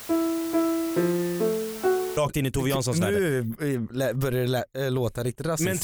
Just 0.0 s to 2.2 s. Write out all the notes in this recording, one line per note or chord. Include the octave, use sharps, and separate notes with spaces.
E4
E4
F3
A3
F#4